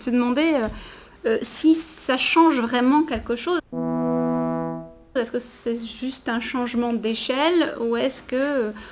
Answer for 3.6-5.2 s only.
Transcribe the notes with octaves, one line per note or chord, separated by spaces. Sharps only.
E3 B3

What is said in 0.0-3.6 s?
de se demander euh, si ça change vraiment quelque chose.